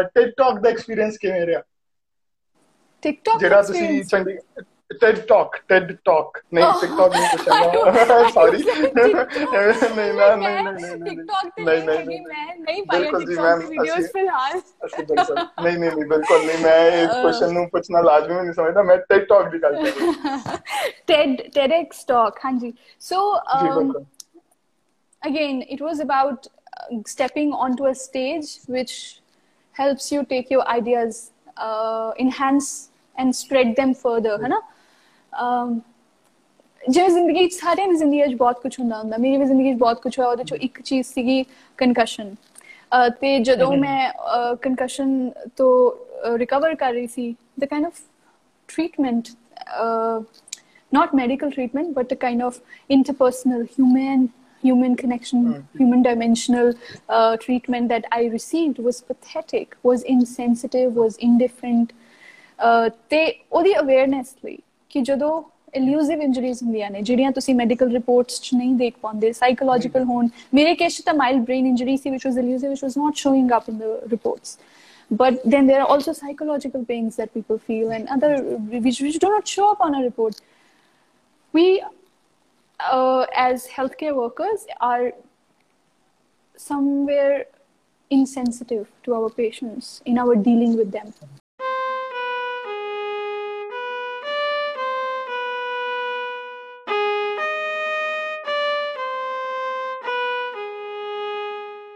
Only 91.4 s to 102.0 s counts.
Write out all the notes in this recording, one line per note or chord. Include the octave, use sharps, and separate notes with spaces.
C5
B4
G#4
B4
D5
C5
B4
G#4
D#5
D5
C5
B4
G#4